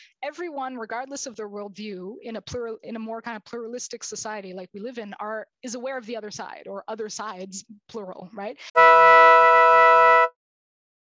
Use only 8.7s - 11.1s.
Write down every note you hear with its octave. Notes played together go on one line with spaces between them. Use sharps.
B4 E5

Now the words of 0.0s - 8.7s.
everyone regardless of their worldview in a plural in a more kind of pluralistic society like we live in are is aware of the other side or other sides plural right?